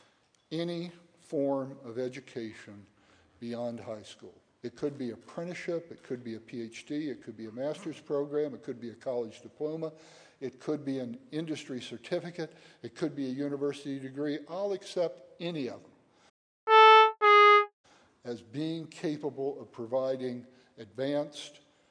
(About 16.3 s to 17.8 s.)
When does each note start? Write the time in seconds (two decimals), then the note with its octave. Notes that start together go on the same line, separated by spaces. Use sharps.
16.69 A4
17.23 G#4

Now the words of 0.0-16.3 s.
Any form of education beyond high school. It could be apprenticeship, it could be a PhD, it could be a master's program, it could be a college diploma, it could be an industry certificate, it could be a university degree. I'll accept any of them